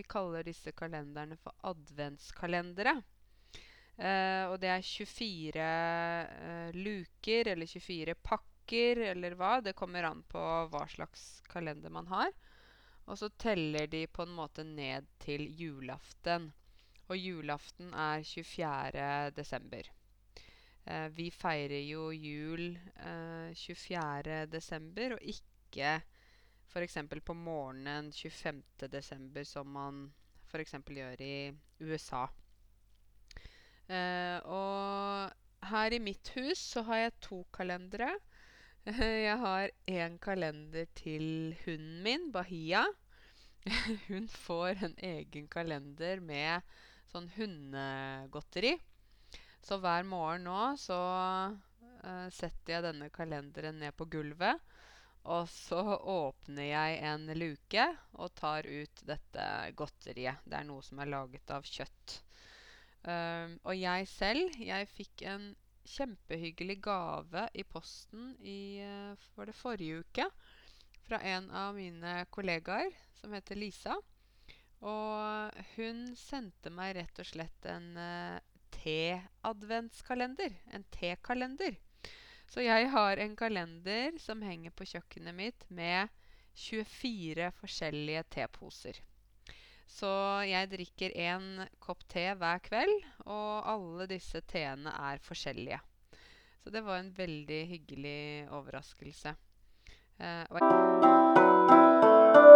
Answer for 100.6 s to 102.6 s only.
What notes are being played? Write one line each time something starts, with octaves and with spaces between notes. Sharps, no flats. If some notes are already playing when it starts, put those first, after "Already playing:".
Already playing: C4 E4 G4
F#3
C4 E4
F#3 B4
C4 E4
A3
D4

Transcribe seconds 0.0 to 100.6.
kaller disse kalenderne for adventskalendere. Eh, og det er 24 eh, luker, eller 24 pakker, eller hva. Det kommer an på hva slags kalender man har. Og så teller de på en måte ned til julaften. Og julaften er 24. desember. Eh, vi feirer jo jul eh, 24. desember, og ikke f.eks. på morgenen 25. desember, som man f.eks. gjør i USA. Eh, og her i mitt hus så har jeg to kalendere. Jeg har en kalender til hunden min, Bahia. Hun får en egen kalender med sånn hundegodteri. Så hver morgen nå så uh, setter jeg denne kalenderen ned på gulvet. Og så åpner jeg en luke og tar ut dette godteriet. Det er noe som er laget av kjøtt. Um, og jeg selv, jeg fikk en kjempehyggelig gave i posten i uh, Var det forrige uke? Fra en av mine kollegaer som heter Lisa. Og hun sendte meg rett og slett en uh, te-adventskalender. En tekalender. Så jeg har en kalender som henger på kjøkkenet mitt med 24 forskjellige teposer. Så jeg drikker én kopp te hver kveld, og alle disse teene er forskjellige. Så det var en veldig hyggelig overraskelse. Eh, og